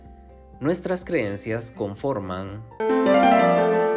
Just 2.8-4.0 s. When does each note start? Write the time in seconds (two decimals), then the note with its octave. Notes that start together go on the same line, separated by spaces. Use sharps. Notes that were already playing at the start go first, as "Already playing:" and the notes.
Already playing: A3
2.89 C4
3.06 G3 D5
3.14 F5
3.23 A#3 G5
3.31 E5
3.39 F3 D5
3.57 A3
3.73 A3